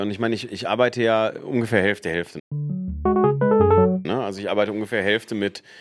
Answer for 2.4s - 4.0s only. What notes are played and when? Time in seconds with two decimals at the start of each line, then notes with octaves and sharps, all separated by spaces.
2.52 D3
2.70 F#3
2.88 D2
3.05 G#3 F#4
3.16 F#4
3.24 C#3 G#4
3.41 G#3 B4
3.51 A4
3.60 F#2 G#4
3.71 A4
3.77 F#3